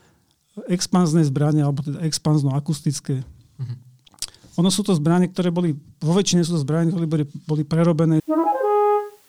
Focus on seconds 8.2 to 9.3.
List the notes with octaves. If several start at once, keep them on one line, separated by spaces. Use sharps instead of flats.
D#4
E4
G#5
C5
G#4